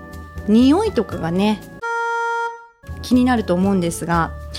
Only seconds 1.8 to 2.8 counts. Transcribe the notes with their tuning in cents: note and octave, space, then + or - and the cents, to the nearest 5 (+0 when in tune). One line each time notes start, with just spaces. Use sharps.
A#4 -5